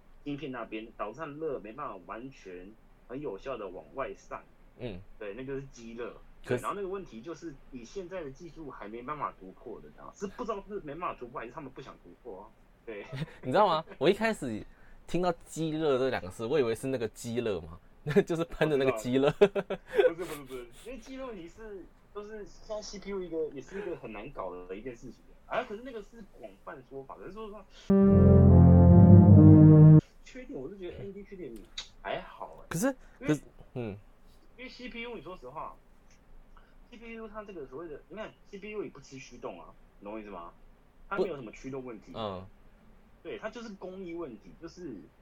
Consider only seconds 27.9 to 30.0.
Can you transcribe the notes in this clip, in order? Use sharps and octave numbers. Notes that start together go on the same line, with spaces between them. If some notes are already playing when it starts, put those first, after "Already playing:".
Already playing: G3
F1 F2 C3
F3
G#1 G2
D#3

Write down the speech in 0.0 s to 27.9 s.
晶片那边，导致热没办法完全很有效的往外散。嗯，对，那个是积热。对然后那个问题就是以现在的技术还没办法突破的，这样是不知道是没办法突破，还是他们不想突破啊？对，你知道吗？我一开始听到积热这两个字，我以为是那个鸡热嘛，那 就是喷的那个鸡热。不是不是不是，因为积热问题是 都是现在 CPU 一个也是一个很难搞的一件事情啊。可是那个是广泛说法，可是说实话，